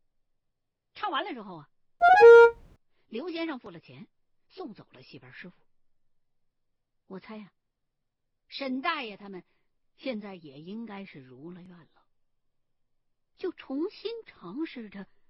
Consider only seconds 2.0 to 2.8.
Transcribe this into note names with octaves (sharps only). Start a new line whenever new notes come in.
F5
F#5
G#5
A#4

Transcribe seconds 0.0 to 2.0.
唱完了之后啊，